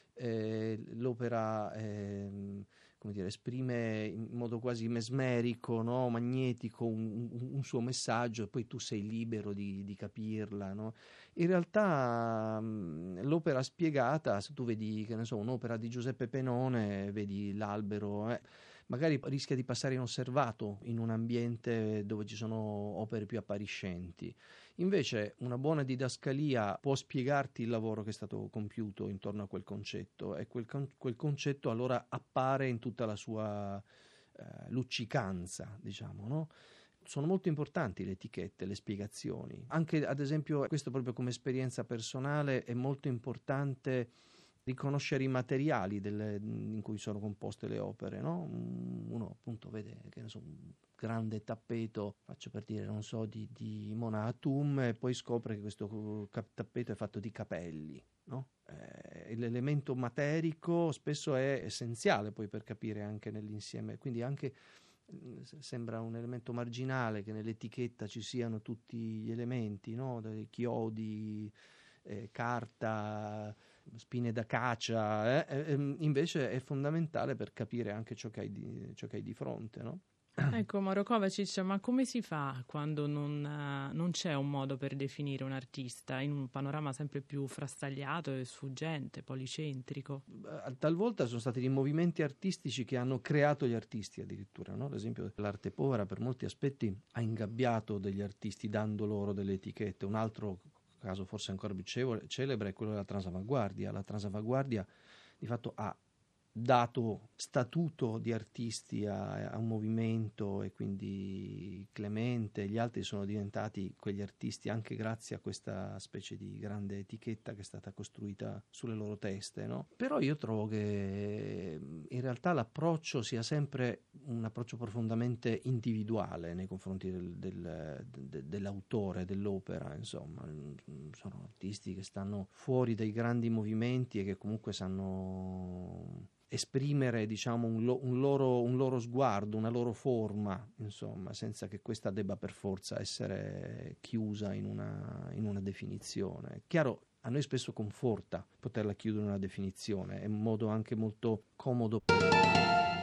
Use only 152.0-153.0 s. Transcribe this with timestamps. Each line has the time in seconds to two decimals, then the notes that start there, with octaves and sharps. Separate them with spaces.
152.09 A#4
152.20 E5
152.32 A5
152.43 E5
152.55 F5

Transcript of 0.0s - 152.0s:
eh, l'opera eh, dire, esprime in modo quasi mesmerico, no? magnetico, un, un, suo messaggio e poi tu sei libero di, di capirla. No? In realtà mh, l'opera spiegata, se tu vedi so, un'opera di Giuseppe Penone, vedi l'albero, eh, magari rischia di passare inosservato in un ambiente dove ci sono opere più appariscenti. Invece una buona didascalia può spiegarti il lavoro che è stato compiuto intorno a quel concetto e quel, quel concetto allora appare in tutta la sua eh, luccicanza, diciamo, no? sono molto importanti le etichette, le spiegazioni. Anche ad esempio, questo proprio come esperienza personale è molto importante riconoscere i materiali delle, in cui sono composte le opere. No? Uno appunto vede che ne so, un grande tappeto, faccio per dire, non so, di, di Mona Atum e poi scopre che questo tappeto è fatto di capelli. No? Eh, l'elemento materico spesso è essenziale poi per capire anche nell'insieme, quindi anche mm, sembra un elemento marginale che nell'etichetta ci siano tutti gli elementi, no? chiodi, eh, carta, spine da caccia, eh, eh, ehm, invece è fondamentale per capire anche ciò che hai di, ciò che hai di fronte. No? Ecco Mauro Kovacic, ma come si fa quando non, uh, non, c'è un modo per definire un artista in un panorama sempre più frastagliato e sfuggente, policentrico? Talvolta sono stati dei movimenti artistici che hanno creato gli artisti addirittura, no? ad esempio l'arte povera per molti aspetti ha ingabbiato degli artisti dando loro delle etichette, un altro caso forse ancora più celebre è quello della transavanguardia. La transavanguardia di fatto ha dato statuto di artisti a, a, un movimento e quindi Clemente e gli altri sono diventati quegli artisti anche grazie a questa specie di grande etichetta che è stata costruita sulle loro teste. No? Però io trovo che in realtà l'approccio sia sempre un approccio profondamente individuale nei confronti del, del, de, dell'autore, dell'opera, insomma, sono artisti che stanno fuori dai grandi movimenti e che comunque sanno esprimere diciamo, un, lo, un, loro, un, loro, sguardo, una loro forma, insomma, senza che questa debba per forza essere chiusa in una, in una definizione. Chiaro, a noi spesso conforta poterla chiudere una definizione, è un modo anche molto comodo